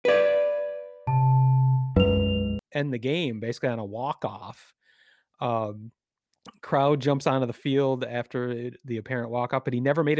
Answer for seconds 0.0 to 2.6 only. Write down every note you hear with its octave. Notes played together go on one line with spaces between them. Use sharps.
B4 D5
C3 A5
B1 F#2 G#3 B4 F7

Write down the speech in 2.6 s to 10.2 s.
end the game basically on a walk off. Um, crowd jumps onto the field after it- the apparent walk off, but he never made